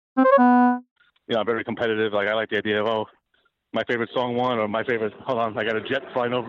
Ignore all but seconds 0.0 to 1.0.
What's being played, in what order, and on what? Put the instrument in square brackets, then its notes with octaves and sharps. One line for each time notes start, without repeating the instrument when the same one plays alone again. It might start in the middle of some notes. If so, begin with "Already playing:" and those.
[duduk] C4
C5
C#5
B3